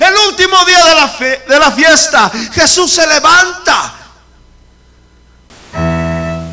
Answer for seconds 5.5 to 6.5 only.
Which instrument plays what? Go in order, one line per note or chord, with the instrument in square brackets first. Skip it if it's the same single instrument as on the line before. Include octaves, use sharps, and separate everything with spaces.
[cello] E2 E5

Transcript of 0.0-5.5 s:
El último día de la, fiesta, Jesús se levanta.